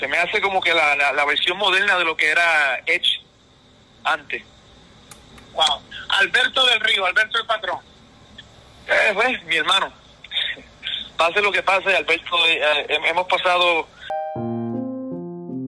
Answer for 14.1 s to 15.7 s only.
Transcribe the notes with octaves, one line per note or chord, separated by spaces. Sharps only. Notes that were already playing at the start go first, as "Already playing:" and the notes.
Already playing: D#5 G5
A#2
C4
F3
C3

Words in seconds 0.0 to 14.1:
se me hace como que la, la, la versión moderna de lo que era Edge antes. Wow. Alberto del Río, Alberto el Patrón. Eh, pues, mi hermano. Pase lo que pase, Alberto, eh, eh, hemos pasado